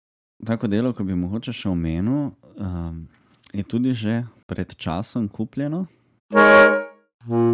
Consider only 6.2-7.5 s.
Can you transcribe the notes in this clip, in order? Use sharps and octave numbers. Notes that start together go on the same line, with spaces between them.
G#3 D#4 A#4 C#5
A#2